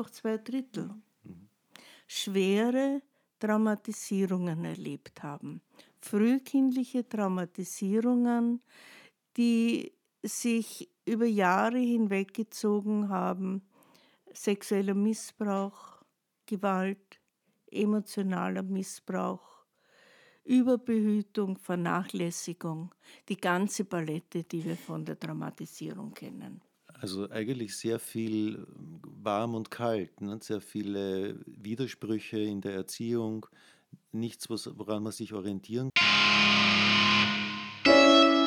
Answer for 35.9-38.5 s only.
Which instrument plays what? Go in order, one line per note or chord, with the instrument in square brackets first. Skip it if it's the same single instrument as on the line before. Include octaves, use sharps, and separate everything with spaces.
[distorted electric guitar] G#2 F4
[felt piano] C#4 E4 D5 [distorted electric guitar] E5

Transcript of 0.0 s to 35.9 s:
doch zwei Drittel, schwere Traumatisierungen erlebt haben. Frühkindliche Traumatisierungen, die sich über Jahre hinweggezogen haben, sexueller Missbrauch, Gewalt, emotionaler Missbrauch, Überbehütung, Vernachlässigung, die ganze Palette, die wir von der Traumatisierung kennen. Also eigentlich sehr viel warm und kalt, ne? sehr viele Widersprüche in der Erziehung, nichts, woran man sich orientieren